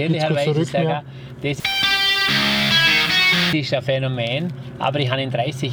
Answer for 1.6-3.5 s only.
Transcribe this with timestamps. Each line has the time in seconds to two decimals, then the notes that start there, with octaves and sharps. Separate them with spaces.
1.65 G5
1.83 G4
2.29 C#2
2.71 E4
2.87 D#3
3.11 F#4
3.33 F2